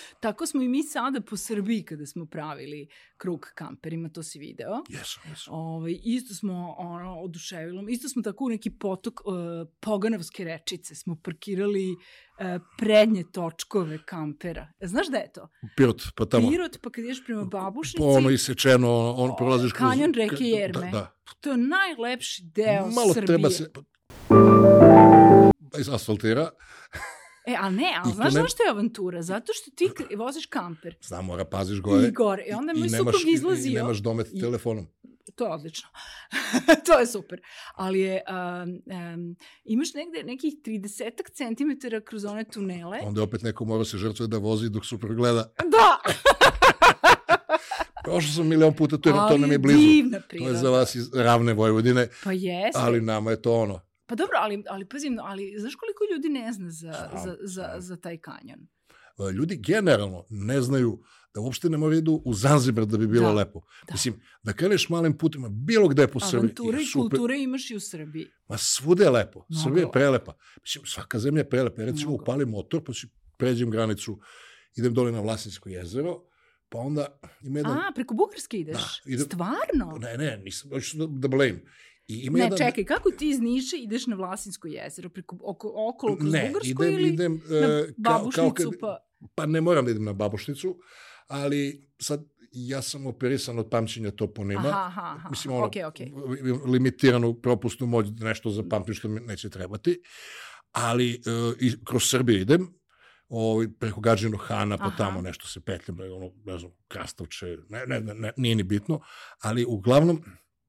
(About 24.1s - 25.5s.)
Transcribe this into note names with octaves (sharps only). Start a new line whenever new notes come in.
A2 G3 D6
D6
D5
A2 E3 G3 E5
G5
A5
G5
A2 E3 G3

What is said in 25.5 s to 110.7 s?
asfaltira. E, a ne, ali znaš ne- zašto je avantura? Zato što ti voziš kamper Znam, mora paziš gore. i gore. I onda je moj suprug I, i izlazio. nemaš domet I- telefonom. to je odlično. to je super. Ali je, um, um, imaš negde nekih 30 centimetara kroz one tunele. Onda opet neko mora se žrtvuje da vozi dok super gleda. Da! Prošao sam milion puta, to, je, to nam je blizu. To je za vas iz ravne Vojvodine. Pa jeste. Ali nama je to ono. Pa dobro, ali, ali pazim, ali znaš koliko ljudi ne zna za, Znam, za, za, za taj kanjon? E, ljudi generalno ne znaju da uopšte ne moraju idu u Zanzibar da bi bilo da, lepo. Da. Mislim, da kreneš malim putima, bilo gde po Srbiji. Avanture i super. kulture imaš i u Srbiji. Ma svude je lepo. Mnogo. Srbija je prelepa. Mislim, svaka zemlja je prelepa. Recimo Mnogo. upalim motor, pa si pređem granicu, idem dole na Vlasinsko jezero, pa onda ima jedan... A, preko Bugarske ideš? Da, idem... Stvarno? Ne, ne, nisam, hoću da, da blame. I ima ne, jedan... čekaj, kako ti iz Niša ideš na Vlasinsko jezero? Preko, oko, okolo kroz ne, Bugarsku idem, ili idem, uh, na Babušnicu? Kao, kao kad, pa... pa ne moram da idem na Babušnicu, ali sad ja sam operisan od pamćenja toponima. Aha, aha, aha. Mislim, ono, okay, okay. limitiranu propustnu moć da nešto zapamtim što mi neće trebati. Ali uh, i kroz Srbiju idem, ovaj, preko Gađinu Hana, pa Aha. tamo nešto se petljam, ono, ne znam, Krastavče, ne, ne, ne, nije ni bitno, ali uglavnom,